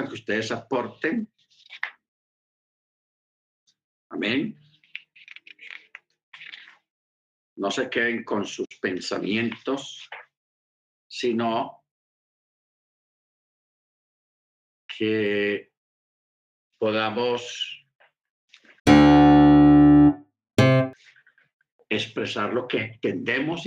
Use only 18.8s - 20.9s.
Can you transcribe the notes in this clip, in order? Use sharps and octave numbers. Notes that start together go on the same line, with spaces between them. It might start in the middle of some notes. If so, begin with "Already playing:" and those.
D2 D3
C3